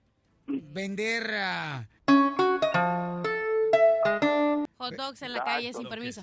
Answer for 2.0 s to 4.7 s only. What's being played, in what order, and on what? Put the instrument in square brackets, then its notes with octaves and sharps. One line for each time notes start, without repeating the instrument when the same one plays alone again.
[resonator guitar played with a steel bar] C#4
F#4
D#5
F3
A4
E5
G#3
D4